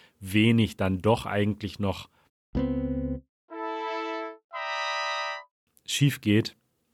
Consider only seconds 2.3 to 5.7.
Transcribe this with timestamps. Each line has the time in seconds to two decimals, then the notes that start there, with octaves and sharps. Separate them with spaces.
2.55 C#2 B3 C4
3.52 E4 A4
4.54 D5 E5 G5 A#5 B5 D#6